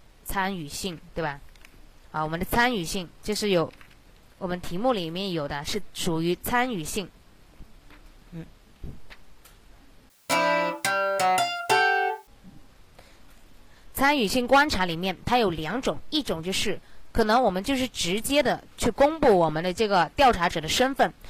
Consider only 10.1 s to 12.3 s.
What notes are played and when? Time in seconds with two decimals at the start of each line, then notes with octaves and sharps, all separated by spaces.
10.30 F3 D4 E4
10.85 G3
11.20 F#3
11.38 F5
11.69 G4 A4 F#5 G5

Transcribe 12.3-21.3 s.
参与性观察里面它有两种，一种就是可能我们就是直接的去公布我们的这个调查者的身份，